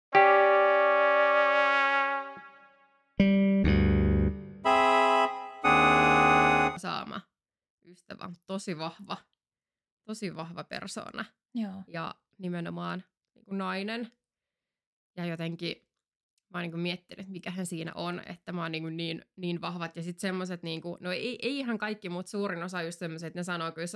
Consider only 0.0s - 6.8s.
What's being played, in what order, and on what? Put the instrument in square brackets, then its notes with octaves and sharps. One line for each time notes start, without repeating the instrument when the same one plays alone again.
[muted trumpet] C#4 [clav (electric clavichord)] G4 [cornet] D5
[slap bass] G3
D2 G2
[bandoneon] C4 G#4 E5 B5
D#2 C4 D4 G#4 F#5 D#6